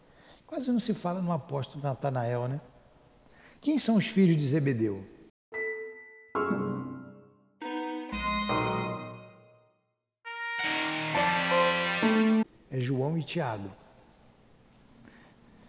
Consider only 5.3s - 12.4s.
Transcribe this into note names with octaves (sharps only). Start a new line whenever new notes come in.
A4 B6
F#2 G#4 C6 C#6 E6 F6
C2 G2 C3
B3 D#4
A#1 G#3 C6 D#6
B1 A#2 D#3
A#4
D#3 F#5
F2 G3 D5 A5
C5
A3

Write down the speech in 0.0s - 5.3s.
Quase não se fala no apóstolo Natanael, né? Quem são os filhos de Zebedeu?